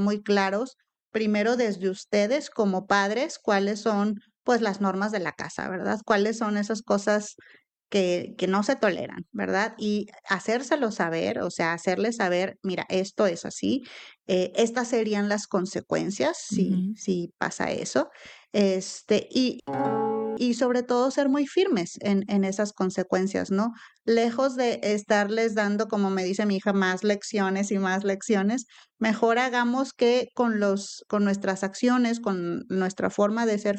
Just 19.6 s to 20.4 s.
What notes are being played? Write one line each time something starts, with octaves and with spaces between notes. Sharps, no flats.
C#3
C3
C#4
A3